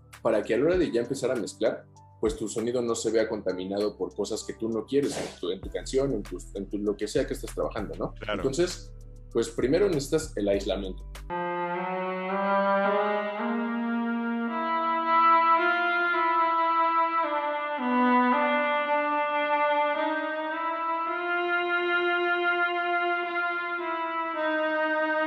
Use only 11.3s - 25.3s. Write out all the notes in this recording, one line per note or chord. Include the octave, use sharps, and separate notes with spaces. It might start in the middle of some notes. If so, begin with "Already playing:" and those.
Already playing: F3
F#3
G3
G#3
A#3
E4
E4
F4
E4
D4
B3
D4
D4
D#4
E4
F4
F4
E4
D#4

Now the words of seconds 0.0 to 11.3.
para que a la hora de ya empezar a mezclar, pues tu sonido no se vea contaminado por cosas que tú no quieres en tu, en tu canción, en, tu, en tu- lo que sea que estés trabajando, ¿no? Claro. Entonces, pues primero necesitas el aislamiento.